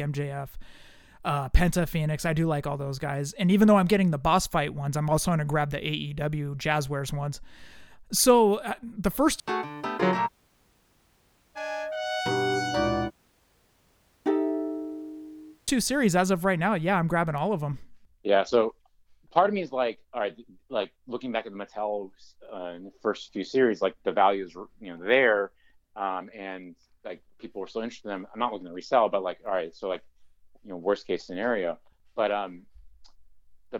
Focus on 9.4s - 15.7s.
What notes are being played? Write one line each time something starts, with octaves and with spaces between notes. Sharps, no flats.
A3 F#4 G#4
D3
A3 B3 G4
D3 F#3 F4 G#4 A#4
A#2 A3 A#3 A#5
D4 D#5 G#5
F#5
G2 B2 D#4 G4
C#2 A#2 D#4 E4 F#4 G4 D5
D#4 G4 A4 E5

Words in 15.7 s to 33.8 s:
two series, as of right now, yeah, I'm grabbing all of them. Yeah. So part of me is like, all right, like looking back at the Mattel uh, the first few series, like the value is you know there, um, and like people were so interested in them. I'm not looking to resell, but like, all right, so like, you know, worst case scenario. But um, the